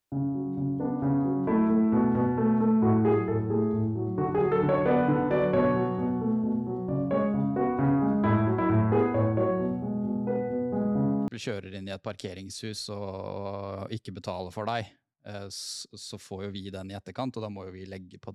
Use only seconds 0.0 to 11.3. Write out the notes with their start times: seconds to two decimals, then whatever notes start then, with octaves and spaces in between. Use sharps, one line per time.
0.12 C#3
0.34 F#3
0.57 C#3
0.80 B3 D4
1.02 C#3
1.25 F#3
1.47 A3 E4
1.70 A3
1.92 B2
2.15 B2
2.38 A3
2.60 A3
2.82 A2 F#4
3.05 F#3 G#4
3.28 A2 A4
3.50 A3 G#4
3.73 A2
3.95 F#3
4.18 D3 F#4
4.35 G#4
4.41 F#3
4.52 A4
4.63 D3
4.69 C#5
4.86 B3 D5
5.08 D3
5.30 F#3 D5
5.53 B2 C#5
5.76 F#3
5.98 B2
6.21 A3
6.43 B2
6.66 F#3
6.88 C#3 D5
7.11 G#3 C#5
7.34 C#3
7.56 B3 F#4
7.79 C#3
8.02 G#3
8.24 A2 E4
8.47 F#3
8.58 E4
8.69 A2
8.92 B3 G#4
9.14 A2 C#5
9.37 F#3 C#5
9.59 B2
9.82 G#3
10.04 B2
10.27 B3 B4
10.50 B2
10.72 G#3
10.95 C#3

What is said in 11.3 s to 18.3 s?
kjører inn i et parkeringshus og ikke betaler for deg, eh, så får jo vi den i etterkant, og da må jo vi legge på